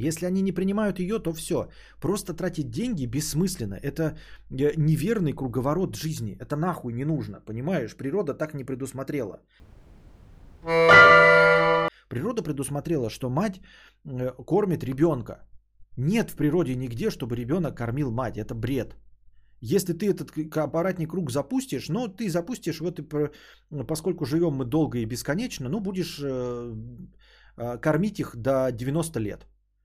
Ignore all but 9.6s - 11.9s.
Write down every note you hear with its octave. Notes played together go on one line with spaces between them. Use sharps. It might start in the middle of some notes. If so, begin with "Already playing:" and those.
E3
D5 F6 B6